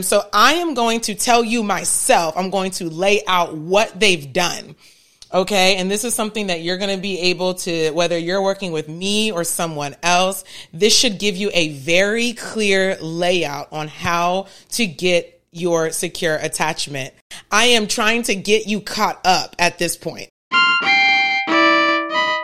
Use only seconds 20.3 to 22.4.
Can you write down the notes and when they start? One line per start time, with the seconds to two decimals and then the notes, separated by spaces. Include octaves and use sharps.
20.52 C6 F6
20.83 G5 C7
21.47 E4 D5
22.10 D#5 B5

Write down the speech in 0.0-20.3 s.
So I am going to tell you myself, I'm going to lay out what they've done. Okay. And this is something that you're going to be able to, whether you're working with me or someone else, this should give you a very clear layout on how to get your secure attachment. I am trying to get you caught up at this point.